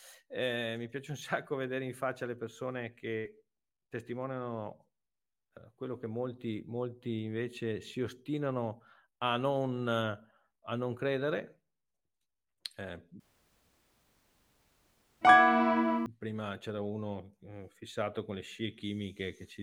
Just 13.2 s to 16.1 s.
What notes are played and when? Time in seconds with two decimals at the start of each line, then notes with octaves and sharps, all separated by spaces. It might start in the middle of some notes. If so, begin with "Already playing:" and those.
15.25 A#3 E4 F#5 D6 G#6